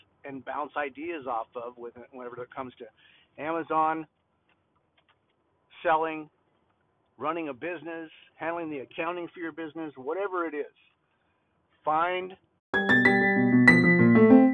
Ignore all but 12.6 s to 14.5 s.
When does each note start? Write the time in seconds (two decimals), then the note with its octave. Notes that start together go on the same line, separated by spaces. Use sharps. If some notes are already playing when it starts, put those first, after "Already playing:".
12.73 G3 G#6
12.89 B2 A6
13.05 G3 B6
13.21 G3
13.36 B2
13.52 B2
13.68 F3 B6
13.84 F3
13.99 A#2
14.15 A3
14.30 C4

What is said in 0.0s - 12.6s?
and bounce ideas off of with whenever it comes to Amazon selling running a business, handling the accounting for your business, whatever it is. Find